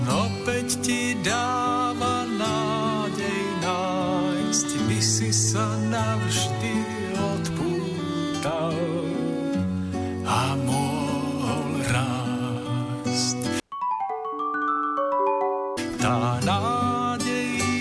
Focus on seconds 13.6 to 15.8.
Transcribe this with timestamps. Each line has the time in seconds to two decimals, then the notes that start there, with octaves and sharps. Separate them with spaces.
13.72 C#6
13.81 B5
13.91 A5
14.00 G5
14.09 A4 F#5
14.25 C#6
14.32 D4
14.39 D6
14.54 D4 F#6
14.62 D6
14.68 E6
14.75 D4
14.83 D6
14.97 C#5 C#6
15.12 B5
15.19 G4
15.27 A5
15.41 G4 F#5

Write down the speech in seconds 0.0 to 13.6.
opäť ti dáva nádej nájsť, by si sa navždy stal a mohol rásť.